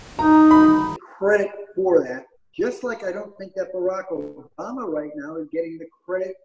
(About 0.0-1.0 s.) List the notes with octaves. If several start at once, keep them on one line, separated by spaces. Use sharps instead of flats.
D#4 A#5
B5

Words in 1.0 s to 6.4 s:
credit for that. Just like I don't think that Barack Obama right now is getting the credit